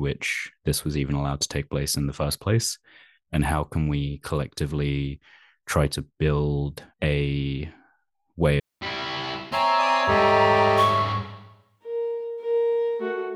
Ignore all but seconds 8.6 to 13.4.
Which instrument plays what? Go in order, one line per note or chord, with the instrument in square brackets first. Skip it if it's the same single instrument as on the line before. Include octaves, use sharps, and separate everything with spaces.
[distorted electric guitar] G3 E4
[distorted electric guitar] C4 [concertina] C#5 E5 [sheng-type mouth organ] G#5 [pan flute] A#5
[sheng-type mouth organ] D5 G#5 D#6
[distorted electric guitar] G#2 G3 [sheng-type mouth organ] G4 A4 D#5
[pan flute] C#6
[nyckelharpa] A#4
A#4
A3 F#4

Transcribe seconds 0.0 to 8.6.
which this was even allowed to take place in the first place, and how can we collectively try to build a way